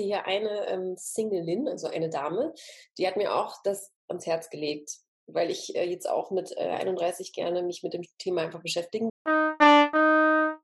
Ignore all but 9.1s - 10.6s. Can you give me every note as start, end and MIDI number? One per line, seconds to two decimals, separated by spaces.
9.26 9.49 63
9.61 9.82 62
9.94 10.51 63